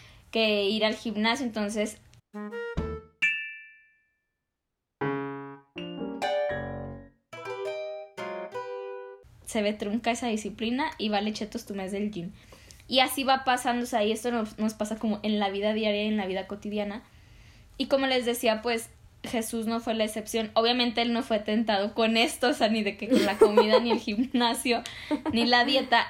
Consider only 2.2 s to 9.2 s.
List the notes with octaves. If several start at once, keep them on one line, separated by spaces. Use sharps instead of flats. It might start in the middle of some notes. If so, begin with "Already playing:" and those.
G#3
A#4
D#2 E3 A3 A4
A6 D7 E7 F7
C#3
F3 D4 F7
G3 A#3 C#4
G#4 D5 F#5 G5
F#1 G#6 A#6
E4 B4
G4 B4
D#5 G5
F#3 G#3 C4 F4
G4 B4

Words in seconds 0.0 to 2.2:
que ir al gimnasio. Entonces